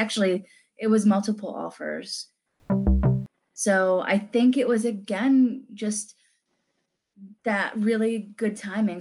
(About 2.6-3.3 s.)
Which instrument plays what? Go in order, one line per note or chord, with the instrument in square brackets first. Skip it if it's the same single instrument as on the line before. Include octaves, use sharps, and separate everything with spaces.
[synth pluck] C3 G3
C2
C3 G3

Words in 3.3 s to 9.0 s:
So I think it was again just that really good timing.